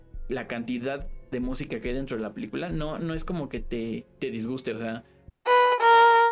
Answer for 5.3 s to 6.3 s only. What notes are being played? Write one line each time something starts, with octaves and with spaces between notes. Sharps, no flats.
B4
A#4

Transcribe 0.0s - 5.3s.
la cantidad de música que hay dentro de la película, no, no es como que te, te disguste, o sea,